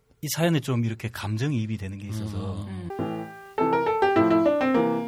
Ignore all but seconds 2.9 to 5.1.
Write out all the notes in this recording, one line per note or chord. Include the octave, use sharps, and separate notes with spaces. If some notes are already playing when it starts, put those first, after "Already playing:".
Already playing: G4
A2 E3
C3 E3 A4
A#4
A4
G4
A2 F3 E4
E4
D4
C4
C3 E3 A#3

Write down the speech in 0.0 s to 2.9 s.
이 사연에 좀 이렇게 감정이입이 되는 게 있어서